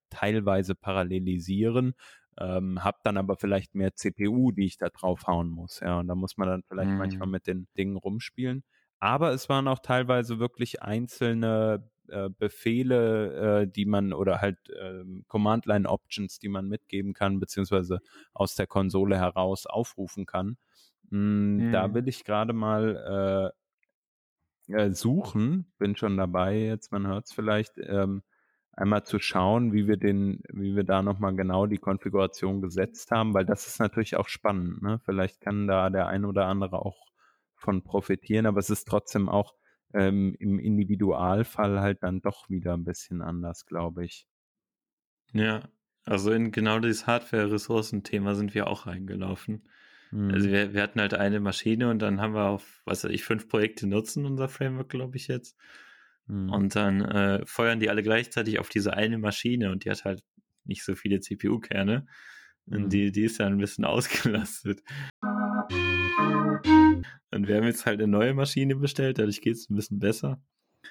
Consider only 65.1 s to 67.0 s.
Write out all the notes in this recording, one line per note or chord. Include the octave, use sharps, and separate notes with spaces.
G#3 B3
F#2 F4
D3 G#3 D#4
F2 D#4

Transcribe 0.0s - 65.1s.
teilweise parallelisieren, ähm, habe dann aber vielleicht mehr CPU, die ich da draufhauen muss. Ja, und da muss man dann vielleicht mhm. manchmal mit den Dingen rumspielen. aber es waren auch teilweise wirklich einzelne äh, Befehle, äh, die man oder halt äh, Command-Line-Options, die man mitgeben kann, beziehungsweise aus der Konsole heraus aufrufen kann. Mm, mhm. Da will ich gerade mal äh, äh, suchen, bin schon dabei, jetzt man hört es vielleicht, ähm, einmal zu schauen, wie wir den, wie wir da nochmal genau die Konfiguration gesetzt haben, weil das ist natürlich auch spannend. Ne? Vielleicht kann da der ein oder andere auch von profitieren, aber es ist trotzdem auch ähm, im Individualfall halt dann doch wieder ein bisschen anders, glaube ich. Ja, also in genau dieses Hardware-Ressourcen-Thema sind wir auch reingelaufen. Mhm. Also wir, wir hatten halt eine Maschine und dann haben wir auf, was weiß ich, fünf Projekte nutzen, unser Framework, glaube ich jetzt. Mhm. Und dann äh, feuern die alle gleichzeitig auf diese eine Maschine und die hat halt nicht so viele CPU-Kerne. Und mhm. die, die ist dann ein bisschen ausgelastet.